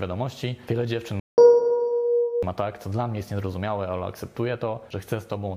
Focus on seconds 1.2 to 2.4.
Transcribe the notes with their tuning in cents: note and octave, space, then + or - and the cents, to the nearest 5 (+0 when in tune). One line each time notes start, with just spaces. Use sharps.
A#4 +40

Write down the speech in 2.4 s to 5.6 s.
ma tak, co dla mnie jest niezrozumiałe, ale akceptuję to, że chce z Tobą